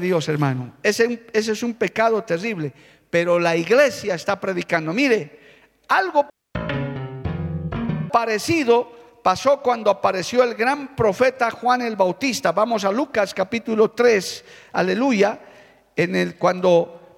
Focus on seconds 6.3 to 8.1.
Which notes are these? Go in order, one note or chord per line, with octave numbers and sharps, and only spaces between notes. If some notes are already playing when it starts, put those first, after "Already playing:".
A1
C#3 B3
C3
F2 D#3 E3
F1 F#2 A#3
D#3 F#3 G3 A3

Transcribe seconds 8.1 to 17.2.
parecido pasó cuando apareció el gran profeta Juan el Bautista. Vamos a Lucas capítulo 3, aleluya, en el cuando